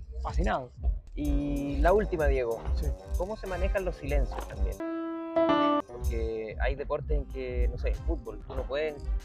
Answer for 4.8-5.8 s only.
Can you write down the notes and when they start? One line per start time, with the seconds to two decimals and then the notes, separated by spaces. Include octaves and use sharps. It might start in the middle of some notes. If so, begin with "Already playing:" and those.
Already playing: E4
5.36 E4
5.49 D4